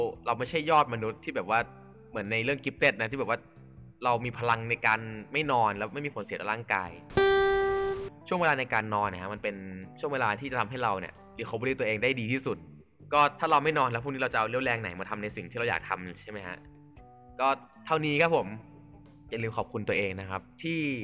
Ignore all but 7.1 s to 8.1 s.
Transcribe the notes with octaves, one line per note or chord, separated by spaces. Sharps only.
G4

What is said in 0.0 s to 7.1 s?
เราไม่ใช่ยอดมนุษย์ที่แบบว่าเหมือนในเรื่องกิฟเต็ดนะที่แบบว่าเรามีพลังในการไม่นอนแล้วไม่มีผลเสียต่อร่างกาย